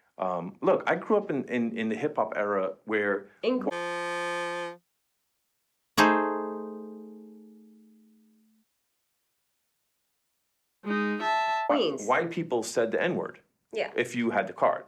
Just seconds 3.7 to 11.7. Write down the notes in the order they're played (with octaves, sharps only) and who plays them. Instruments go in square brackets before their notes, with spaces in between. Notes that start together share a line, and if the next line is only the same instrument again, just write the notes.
[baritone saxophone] F3
[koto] A3 D#4 G#4 C5
[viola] G#3 D#4
E5 A5